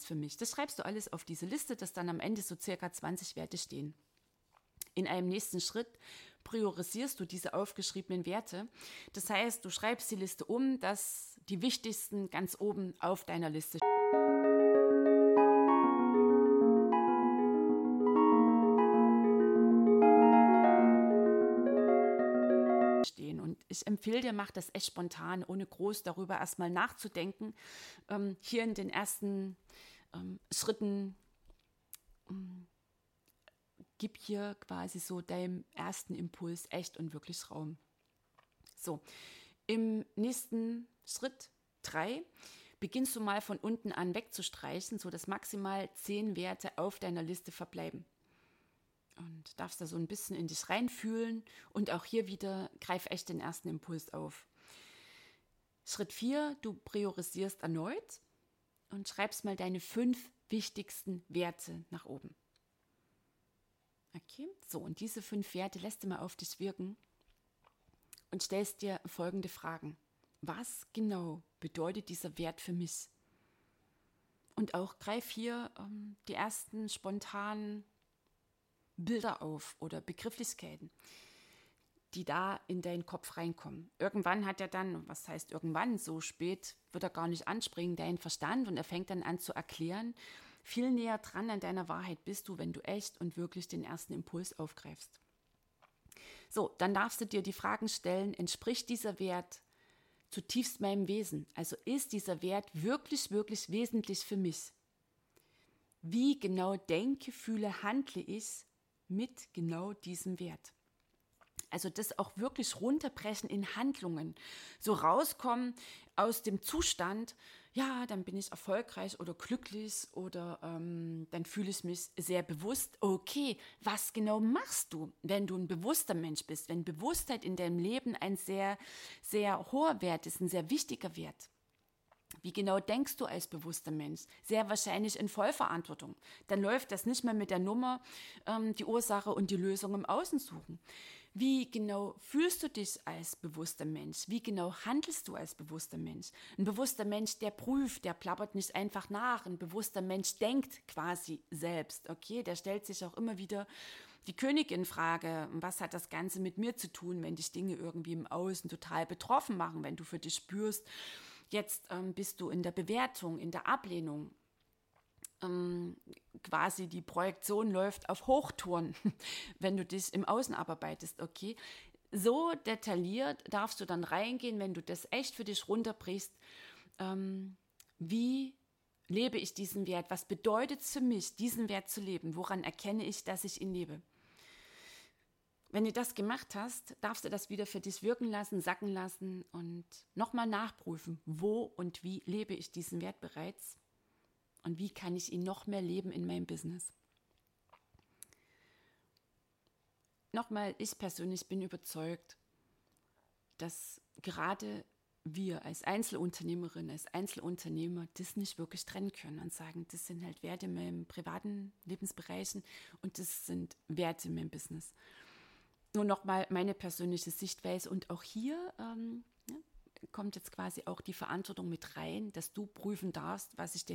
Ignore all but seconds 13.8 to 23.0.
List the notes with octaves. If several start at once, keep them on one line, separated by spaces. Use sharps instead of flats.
G#4 F#5 A#5
G#4
C#4 D#5 F#5
C#4
G#4 D#5
G#4
C#4 C#5
C#4
G#4 D#5
G#4
C#4 G#5 B5
C#4
F4 A#5 C#6
B3
B3
G#4
C#4
G#4
A#3
F4
F4 G#5 B5
B3
B3
G#4
D#4
B3
B3
G#4
B5
D#4 A#5 C#6
A#3
A#3
G#4
F4 G#5 B5
A#3
A#3
G#4
F4
A#3
A#3
G#4
D#4 F5 G#5
A#3 A#5
A#3 F5 G#5
F#4
F5
F4 D#5 F#5
A#3
A#3
G#4
F4
B3
B3
C#5
G#4 D#5
F#4 C#5 F5
F#4
B3 D#5
B3
D#5
F#4 C#5
F#4 F5
B3 D#5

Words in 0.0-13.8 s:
für mich. Das schreibst du alles auf diese Liste, dass dann am Ende so circa 20 Werte stehen. In einem nächsten Schritt priorisierst du diese aufgeschriebenen Werte. Das heißt, du schreibst die Liste um, dass die wichtigsten ganz oben auf deiner Liste